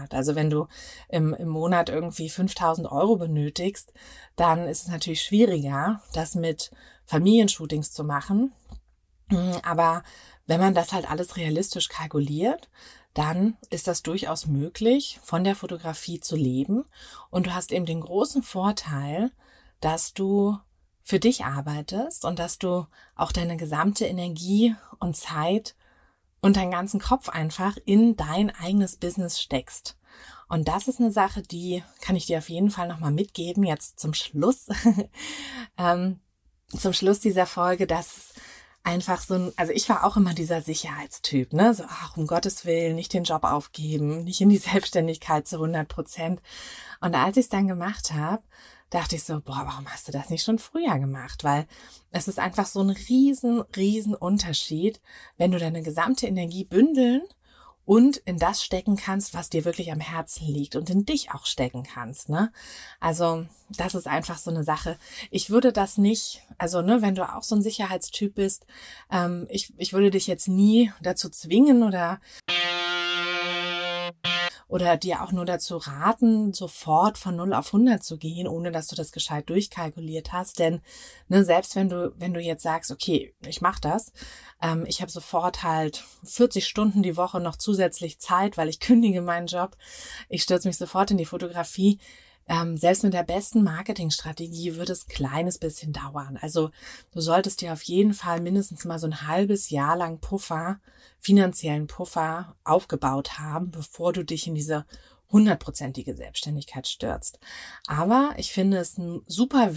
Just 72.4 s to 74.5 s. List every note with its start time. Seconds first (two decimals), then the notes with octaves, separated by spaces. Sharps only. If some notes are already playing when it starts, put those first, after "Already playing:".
72.49 F3
74.25 F3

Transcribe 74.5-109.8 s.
oder dir auch nur dazu raten, sofort von 0 auf 100 zu gehen, ohne dass du das gescheit durchkalkuliert hast, denn, ne, selbst wenn du, wenn du jetzt sagst, okay, ich mach das, ähm, ich habe sofort halt 40 Stunden die Woche noch zusätzlich Zeit, weil ich kündige meinen Job, ich stürze mich sofort in die Fotografie. Ähm, selbst mit der besten Marketingstrategie wird es kleines bisschen dauern. Also du solltest dir auf jeden Fall mindestens mal so ein halbes Jahr lang Puffer, finanziellen Puffer aufgebaut haben, bevor du dich in diese hundertprozentige Selbstständigkeit stürzt. Aber ich finde es ein super